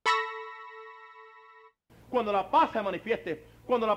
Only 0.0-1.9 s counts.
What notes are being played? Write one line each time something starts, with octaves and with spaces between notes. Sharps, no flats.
A4 B5 C#6 E6 A#6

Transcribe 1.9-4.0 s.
cuando la paz se manifieste, cuando la